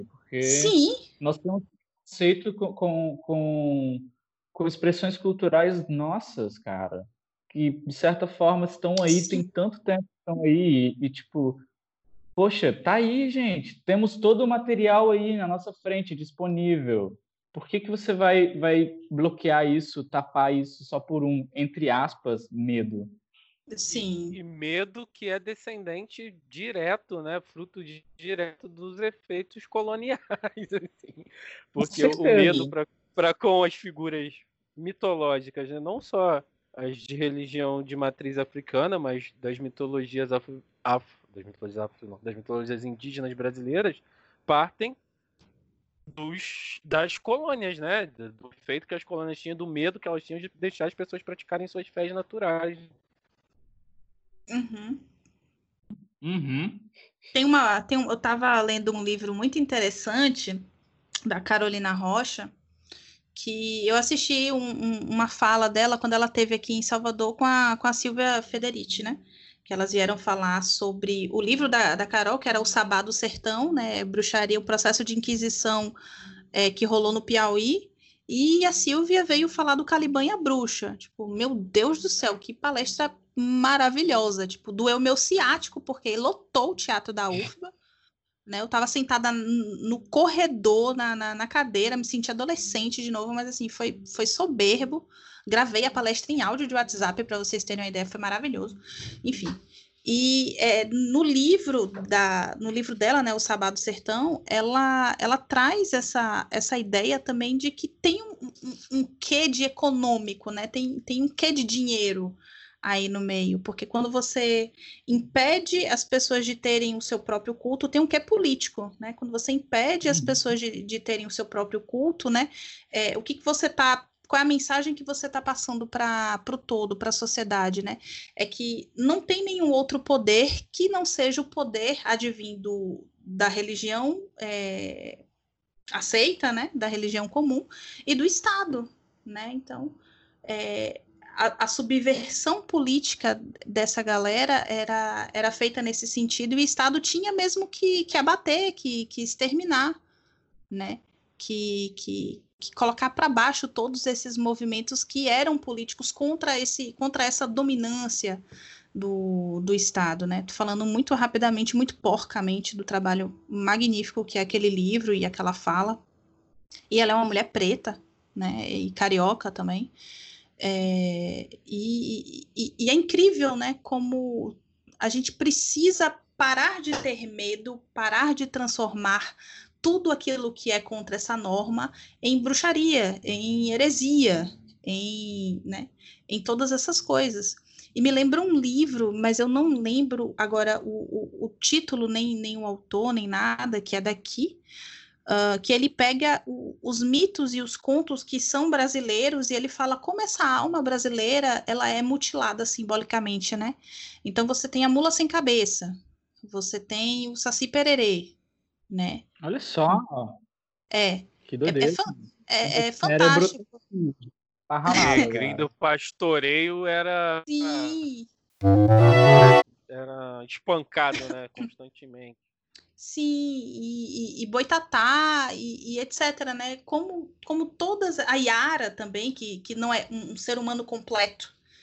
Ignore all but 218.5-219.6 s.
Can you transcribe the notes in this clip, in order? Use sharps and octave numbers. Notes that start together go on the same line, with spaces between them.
G2
G#2
A2
A#2 D4 F#4 B4 E5 A5
B2
C#3
C3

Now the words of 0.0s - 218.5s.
Porque Sim, nós temos conceito com, com, com, com expressões culturais nossas, cara, que de certa forma estão aí, Sim. tem tanto tempo que estão aí, e, e, tipo, Poxa, tá aí, gente. Temos todo o material aí na nossa frente disponível. Por que, que você vai, vai bloquear isso, tapar isso só por um, entre aspas, medo? Sim. E medo que é descendente direto, né? Fruto de, direto dos efeitos coloniais, assim. Porque o medo para com as figuras mitológicas, né? não só as de religião de matriz africana, mas das mitologias afro, afro das mitologias afro, não, das mitologias indígenas brasileiras, partem dos, das colônias, né? Do efeito que as colônias tinham, do medo que elas tinham de deixar as pessoas praticarem suas fés naturais. Uhum. Uhum. Tem uma, tem um, eu estava lendo um livro muito interessante da Carolina Rocha, que eu assisti um, um, uma fala dela quando ela teve aqui em Salvador com a, com a Silvia Federici, né? Que elas vieram falar sobre o livro da, da Carol, que era O Sabá do Sertão, né? Bruxaria, o processo de inquisição é, que rolou no Piauí. E a Silvia veio falar do Caliban e a Bruxa. Tipo, meu Deus do céu, que palestra maravilhosa. Tipo, doeu meu ciático, porque lotou o teatro da UFBA. Né? Eu estava sentada no corredor, na, na, na, cadeira, me senti adolescente de novo, mas assim, foi, foi soberbo. Gravei a palestra em áudio de WhatsApp para vocês terem uma ideia, foi maravilhoso. Enfim. E é, no livro da, no livro dela, né, o Sabá do Sertão, ela, ela traz essa, essa ideia também de que tem um, um, um quê de econômico, né? Tem, tem um quê de dinheiro aí no meio, porque quando você impede as pessoas de terem o seu próprio culto, tem um que é político, né? Quando você impede as uhum. pessoas de, de terem o seu próprio culto, né? É, o que, que você está qual é a mensagem que você está passando para o todo, para a sociedade, né? É que não tem nenhum outro poder que não seja o poder advindo da religião é, aceita, né? Da religião comum e do Estado, né? Então, é, a, a, subversão política dessa galera era, era feita nesse sentido e o Estado tinha mesmo que, que abater, que, que exterminar, né? Que, que, colocar para baixo todos esses movimentos que eram políticos contra, esse, contra essa dominância do, do Estado, né? Tô falando muito rapidamente, muito porcamente do trabalho magnífico que é aquele livro e aquela fala. E ela é uma mulher preta, né? E carioca também. É, e, e, e, é incrível, né? Como a gente precisa parar de ter medo, parar de transformar tudo aquilo que é contra essa norma em bruxaria, em heresia, em, né, em todas essas coisas. E me lembra um livro, mas eu não lembro agora o, o, o título, nem, nem o autor, nem nada, que é daqui, Uh, que ele pega o, os mitos e os contos que são brasileiros e ele fala como essa alma brasileira ela é mutilada simbolicamente, né? Então você tem a mula sem cabeça, você tem o saci pererê, né? Olha só. É. Que doideira. É, é, é fantástico. O do pastoreio era Sim.